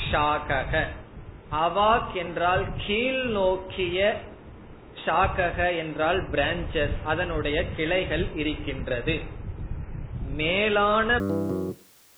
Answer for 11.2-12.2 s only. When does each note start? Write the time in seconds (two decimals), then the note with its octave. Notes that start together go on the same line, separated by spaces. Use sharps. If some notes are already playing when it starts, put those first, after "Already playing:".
Already playing: G2
11.29 E3
11.49 F#2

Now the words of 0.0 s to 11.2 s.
ஷாகக அவாக் என்றால் கீழ் நோக்கிய ஷாக்கக என்றால் பிரான்சஸ் அதனுடைய கிளைகள் இருக்கின்றது. மேலான